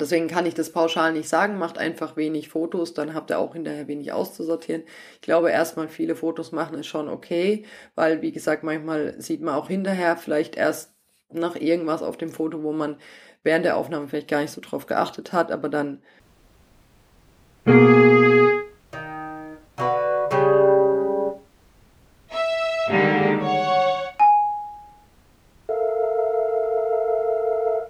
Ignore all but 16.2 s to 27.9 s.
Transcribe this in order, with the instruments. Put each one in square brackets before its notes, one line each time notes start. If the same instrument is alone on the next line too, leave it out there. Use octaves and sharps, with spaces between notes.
[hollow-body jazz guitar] B2 A#3 [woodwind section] G#4
[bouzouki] D#3
D3 F#4 B4
C#3 G3 G#3
[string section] E5
D3 D#3 G3 G#3 A#3
C#5 F#5
[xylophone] G#5
[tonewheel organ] A4 A#4 E5 F5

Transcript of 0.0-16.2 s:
deswegen kann ich das pauschal nicht sagen. Macht einfach wenig Fotos, dann habt ihr auch hinterher wenig auszusortieren. Ich glaube, erstmal viele Fotos machen ist schon okay, weil, wie gesagt, manchmal sieht man auch hinterher vielleicht erst nach irgendwas auf dem Foto, wo man während der Aufnahme vielleicht gar nicht so drauf geachtet hat, aber dann